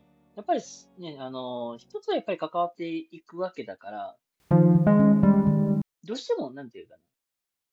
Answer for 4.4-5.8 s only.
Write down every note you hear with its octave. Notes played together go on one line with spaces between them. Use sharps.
D#3 F3
D#3
G#3
C#4
G3 G#3
D#3